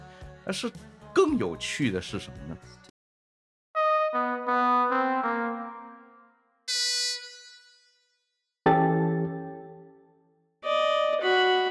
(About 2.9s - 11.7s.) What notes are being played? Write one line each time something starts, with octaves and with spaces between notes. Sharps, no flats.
D#5
B3
B3
C4
A#3
B4
E3 C#4 G4 A4 A6
D5 D#5
F#4 B5